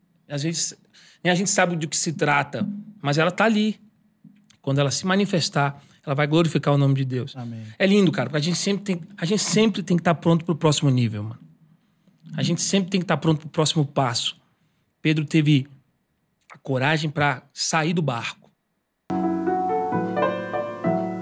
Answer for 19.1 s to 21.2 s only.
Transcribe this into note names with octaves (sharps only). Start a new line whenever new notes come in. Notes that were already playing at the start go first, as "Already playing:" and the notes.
Already playing: F#2 F#3 E4
E4
F#4
A4
A2 F#3 B4
D5
C5
D5
A2 F#3 E5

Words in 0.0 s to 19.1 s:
Às vezes nem a gente sabe do que se trata, mas ela está ali. Quando ela se manifestar, ela vai glorificar o nome de Deus. amém. É lindo, cara, porque a gente sempre tem, a gente sempre tem que estar pronto para o próximo nível, mano. A gente sempre tem que estar pronto para o próximo passo. Pedro teve a coragem para sair do barco,